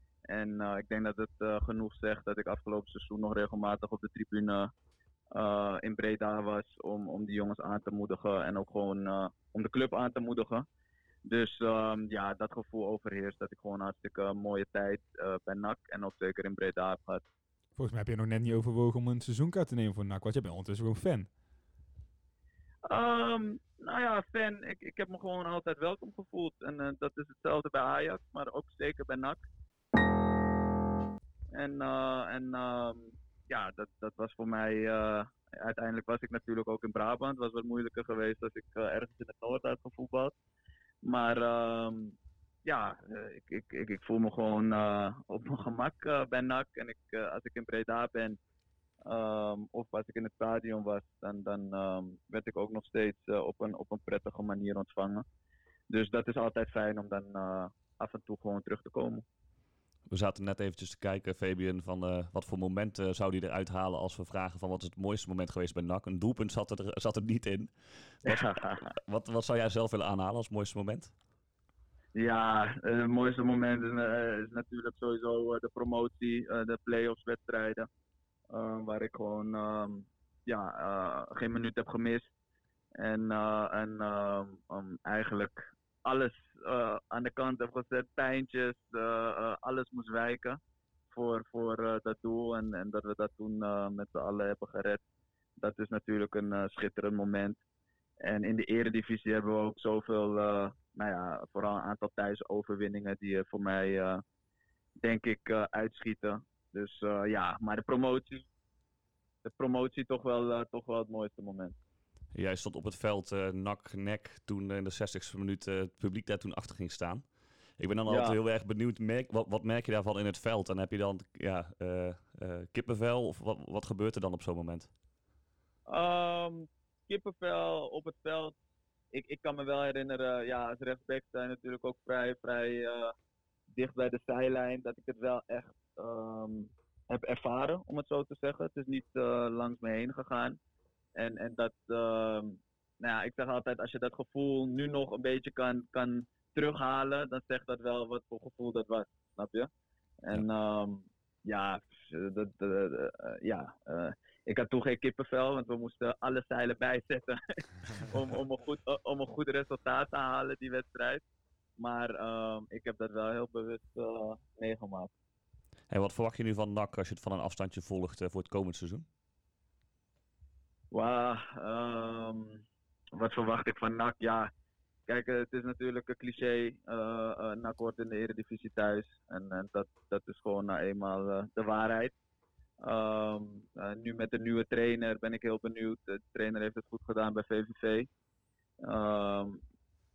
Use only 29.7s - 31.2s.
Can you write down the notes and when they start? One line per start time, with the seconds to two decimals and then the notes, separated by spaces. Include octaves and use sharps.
29.94 E1 A#6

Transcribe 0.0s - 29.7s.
En eh, ik denk dat het eh, genoeg zegt dat ik afgelopen seizoen nog regelmatig op de tribune eh, in Breda was om, om die jongens aan te moedigen en ook gewoon eh, om de club aan te moedigen. Dus ehm, ja, dat gevoel overheerst dat ik gewoon een hartstikke mooie tijd eh, bij NAC en ook zeker in Breda heb gehad. Volgens mij heb je nog net niet overwogen om een seizoenkaart te nemen voor NAC, want je bent ondertussen gewoon fan. Ehm, nou ja, fan, ik, ik heb me gewoon altijd welkom gevoeld. En eh, dat is hetzelfde bij Ajax, maar ook zeker bij NAC.